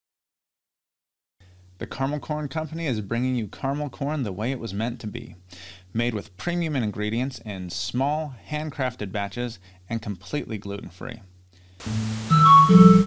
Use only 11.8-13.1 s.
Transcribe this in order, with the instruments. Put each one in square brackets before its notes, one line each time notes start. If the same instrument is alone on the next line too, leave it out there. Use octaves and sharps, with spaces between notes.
[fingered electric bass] A2
[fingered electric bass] D#3 [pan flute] E6
[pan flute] C#6
[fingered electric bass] A1 F3 G3 [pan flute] A4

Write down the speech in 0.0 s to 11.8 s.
The Caramel Corn Company is bringing you caramel corn the way it was meant to be, made with premium ingredients in small, handcrafted batches and completely gluten free.